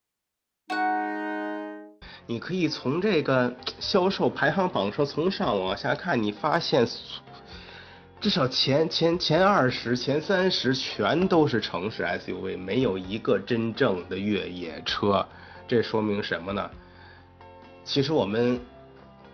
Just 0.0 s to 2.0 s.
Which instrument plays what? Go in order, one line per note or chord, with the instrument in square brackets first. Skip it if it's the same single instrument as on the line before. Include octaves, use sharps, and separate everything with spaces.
[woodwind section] G#3 D#4 [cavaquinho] F#4 F#5